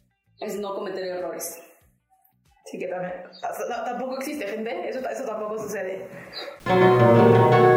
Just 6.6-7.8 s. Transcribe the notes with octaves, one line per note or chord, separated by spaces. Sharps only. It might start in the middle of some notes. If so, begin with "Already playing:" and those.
F#3 C4 F4
B2 F4 D#5
A#2
C3 D#3 F#3 A3
B2 D#3
F#4 A4 C#5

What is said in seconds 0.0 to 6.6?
es no cometer errores. Sí, que también. tampoco existe, gente. Eso, eso tampoco sucede.